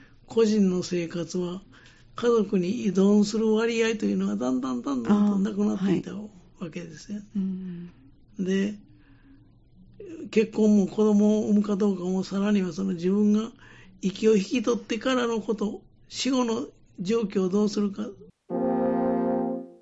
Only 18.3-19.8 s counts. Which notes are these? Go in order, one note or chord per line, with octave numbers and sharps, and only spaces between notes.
F3 A#3 C4 G4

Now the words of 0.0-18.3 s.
個人の生活は家族に依存する割合というのがだんだんだんだんとなくなっていたわけですよ。で、結婚も子供を産むかどうかもさらにはその自分が息を引き取ってからのこと、死後の状況をどうするか、